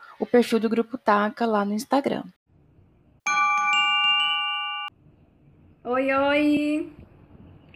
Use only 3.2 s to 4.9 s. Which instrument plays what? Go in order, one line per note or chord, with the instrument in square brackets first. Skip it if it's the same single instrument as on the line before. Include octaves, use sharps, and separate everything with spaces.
[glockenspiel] G#5 D6 F#6 D7
D7
F7
F7
F#7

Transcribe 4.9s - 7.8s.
Oi, oi.